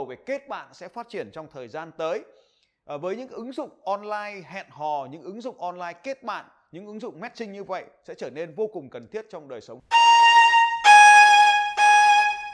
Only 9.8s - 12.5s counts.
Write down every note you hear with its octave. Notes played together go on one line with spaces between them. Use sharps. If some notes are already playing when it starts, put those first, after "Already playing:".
A#5
G#5
G#5